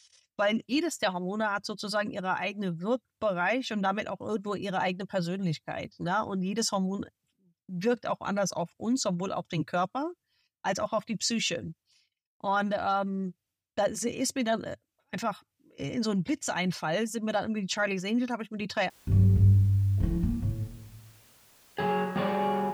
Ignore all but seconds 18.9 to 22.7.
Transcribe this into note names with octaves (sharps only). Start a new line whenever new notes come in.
G1 F#3
G2
F3 E4
A#3
A2
F#3 G#4
G3 F#4 G#4 C#5 D5